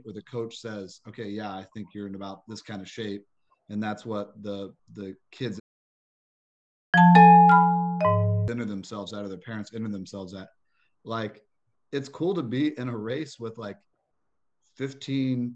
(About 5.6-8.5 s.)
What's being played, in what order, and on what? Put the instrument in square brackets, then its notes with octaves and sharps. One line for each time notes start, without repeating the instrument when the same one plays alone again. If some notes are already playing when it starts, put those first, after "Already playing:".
[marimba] F3 A5
[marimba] A4 [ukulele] G#5
[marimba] B5 F6
G#2 D#5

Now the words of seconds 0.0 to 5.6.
Where the coach says, okay, yeah, I think you're in about this kind of shape. And that's what the the kids